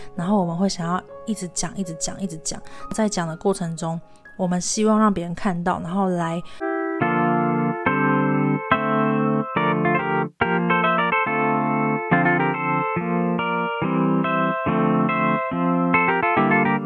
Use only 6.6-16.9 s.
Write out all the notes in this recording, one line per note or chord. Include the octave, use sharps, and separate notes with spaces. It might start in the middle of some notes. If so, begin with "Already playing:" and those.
Already playing: E4 G4
D3 F3 A#3 F4 A4
D3 G3 C4 A4 C5
D3 A3 C4 C5 E5
D3 F3 A3 A#4 D5
F4
C5
G4 A#4
F3 A#3 G4 A#4
A4 C5
C5 E5
A#4 D5
A4 C5
D3 A3 C4 F4 A4
D3 F3 C4 F4
F4 A4
G4 A#4
A4 C5
F3 A#3
A#4 D5
E3 G3 C4
C5 E5
D3 F3 A3 C4
C5 E5
F3 C4
A4 C5
G4 A#4
F4 A4
D3 G3 A#3 E4 G4
F4 A4
G4 A#4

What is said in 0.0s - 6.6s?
然后我们会想要一直讲、一直讲、一直讲。在讲的过程中，我们希望让别人看到，然后来